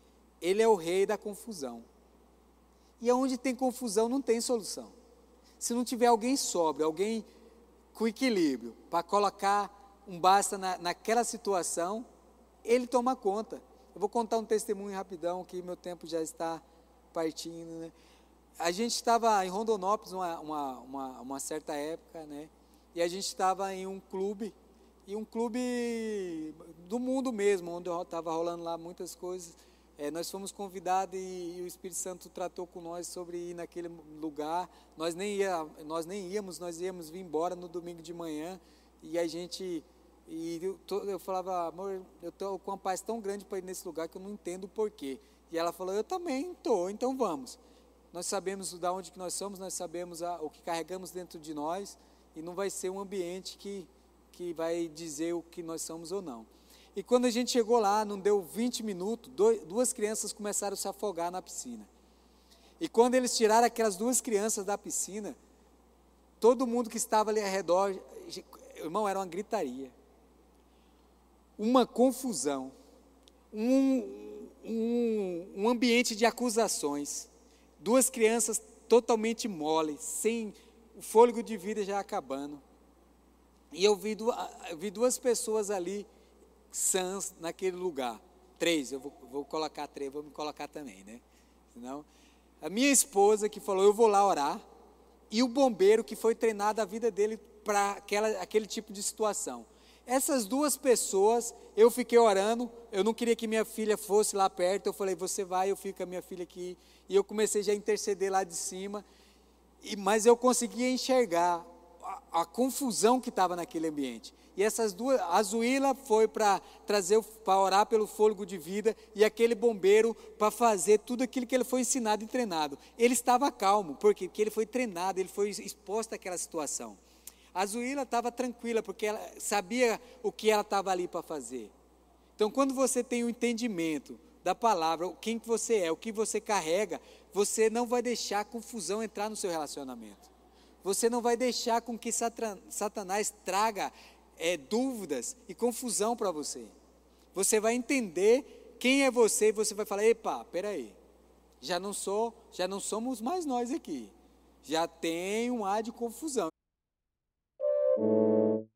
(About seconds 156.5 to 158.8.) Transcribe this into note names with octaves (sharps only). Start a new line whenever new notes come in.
C5 D5
A2 G#3 A3 D#4 B4 C#5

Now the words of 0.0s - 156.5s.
Ele é o rei da confusão. E aonde tem confusão não tem solução. Se não tiver alguém sóbrio, alguém com equilíbrio, para colocar um basta na, naquela situação, ele toma conta. Eu vou contar um testemunho rapidão, que meu tempo já está partindo. Né? A gente estava em Rondonópolis uma, uma, uma, uma certa época, né? e a gente estava em um clube, e um clube do mundo mesmo, onde estava rolando lá muitas coisas. É, nós fomos convidados e, e, o Espírito Santo tratou com nós sobre ir naquele lugar. Nós nem, ia, nós nem íamos, nós íamos vir embora no domingo de manhã. E a gente. E eu, eu falava, amor, eu estou com uma paz tão grande para ir nesse lugar que eu não entendo o porquê. E ela falou, eu também estou, então vamos. Nós sabemos da onde que nós somos, nós sabemos a, o que carregamos dentro de nós. E não vai ser um ambiente que, que vai dizer o que nós somos ou não. E quando a gente chegou lá, não deu 20 minutos, duas crianças começaram a se afogar na piscina. E quando eles tiraram aquelas duas crianças da piscina, todo mundo que estava ali ao redor, irmão, era uma gritaria, uma confusão, um, um, um ambiente de acusações, duas crianças totalmente moles, sem o fôlego de vida já acabando. E eu vi, eu vi duas pessoas ali sãs naquele lugar. Três, eu vou, vou colocar três, vou me colocar também, né? Senão, a minha esposa que falou, eu vou lá orar, e o bombeiro que foi treinado a vida dele para aquele tipo de situação. Essas duas pessoas, eu fiquei orando, eu não queria que minha filha fosse lá perto, eu falei, você vai, eu fico com a minha filha aqui, e eu comecei já a interceder lá de cima, e, mas eu conseguia enxergar a, a confusão que estava naquele ambiente. E essas duas, a Zuíla foi para trazer, para orar pelo fôlego de vida, e aquele bombeiro para fazer tudo aquilo que ele foi ensinado e treinado. Ele estava calmo, porque, porque ele foi treinado, ele foi exposto àquela situação. A Zuíla estava tranquila, porque ela sabia o que ela estava ali para fazer. Então, quando você tem o um entendimento da palavra, quem que você é, o que você carrega, você não vai deixar confusão entrar no seu relacionamento. Você não vai deixar com que Satanás traga é, dúvidas e confusão para você. Você vai entender quem é você e você vai falar: epa, peraí, já não sou, já não somos mais nós aqui. Já tem um ar de confusão.